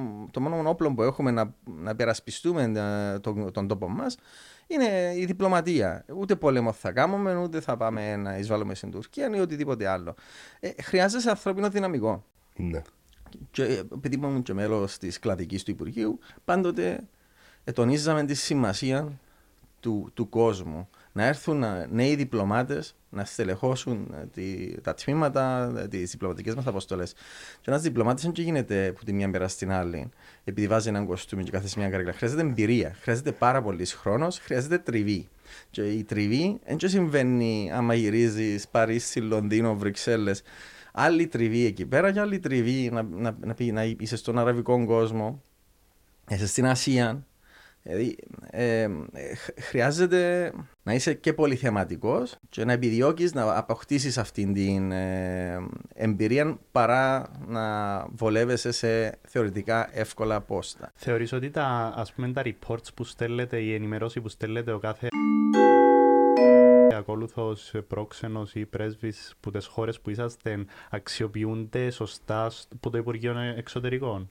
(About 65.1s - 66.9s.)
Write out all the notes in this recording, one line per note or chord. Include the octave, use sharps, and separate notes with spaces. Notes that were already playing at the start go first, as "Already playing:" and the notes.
A3 D4
C#4 F4 G4 B4 G#5
B3 B4 D#5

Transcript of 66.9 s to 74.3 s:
ακόλουθος πρόξενος ή πρέσβης που τις χώρες που είσαστε αξιοποιούνται σωστά από το Υπουργείο Εξωτερικών;